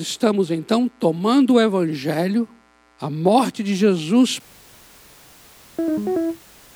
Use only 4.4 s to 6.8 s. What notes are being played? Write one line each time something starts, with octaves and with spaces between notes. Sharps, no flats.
E4
D#4
G#3
F#4
E4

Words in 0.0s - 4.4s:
estamos então tomando o Evangelho, a morte de Jesus